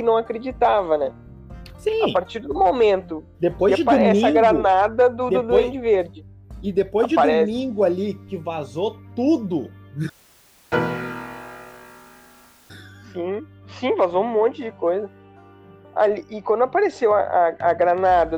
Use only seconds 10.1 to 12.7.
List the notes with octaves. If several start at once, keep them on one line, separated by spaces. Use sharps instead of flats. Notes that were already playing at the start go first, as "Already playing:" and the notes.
A1 B2 A#4 B4 F#6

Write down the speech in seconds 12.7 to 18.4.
Sim, sim, vazou um monte de coisa. Ali, e quando apareceu a, a, a granada